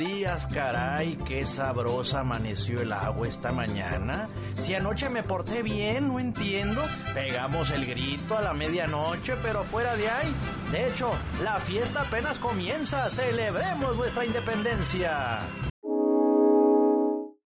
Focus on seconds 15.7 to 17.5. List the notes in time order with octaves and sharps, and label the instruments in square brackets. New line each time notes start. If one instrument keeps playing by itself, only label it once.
[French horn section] B3 C#4 D#4 G#4